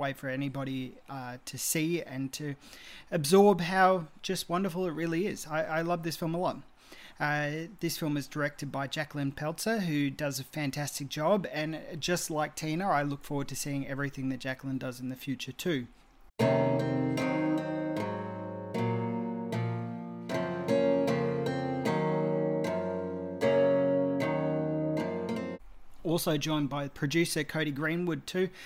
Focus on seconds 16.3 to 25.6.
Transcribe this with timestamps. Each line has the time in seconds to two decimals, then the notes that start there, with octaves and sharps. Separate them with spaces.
16.39 F2 C3 D#3 A#3 C#4
16.79 C4
17.17 D#2 D#3 F#3 C4 D#4
17.57 C4
17.96 G#2 F#3
18.74 A#2 F#3 A#3
19.52 A#2 F3
20.29 F#2 C#3 F3 C4
20.68 A#3 C#4
21.07 F2 C#3 F3 A#3
21.46 C4
21.85 D#2 D#3 F#3 A#3 C#4
22.64 F#2 F3
23.41 F#2 C#3 F#3 A#3 C#4
24.20 D#2 D#3 F#3
24.97 F#2 F3 A#3
25.29 A#3
25.36 C4